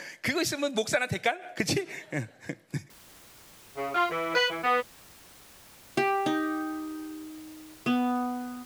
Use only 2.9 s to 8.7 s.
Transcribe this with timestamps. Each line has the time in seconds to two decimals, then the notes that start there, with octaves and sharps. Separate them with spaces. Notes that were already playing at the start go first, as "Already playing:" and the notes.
3.76 C#3
3.94 F4
4.10 E3
4.35 B4
4.49 E3
4.63 B3
5.97 G4
6.26 D#4
7.86 B3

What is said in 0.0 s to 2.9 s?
그거 있으면 목사나 대간, 그치?